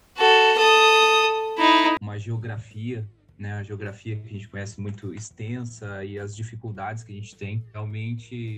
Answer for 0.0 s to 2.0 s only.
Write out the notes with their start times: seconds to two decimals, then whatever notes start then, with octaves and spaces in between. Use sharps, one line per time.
0.17 F#4 A4
0.58 A4 D#6
1.58 D#4 E4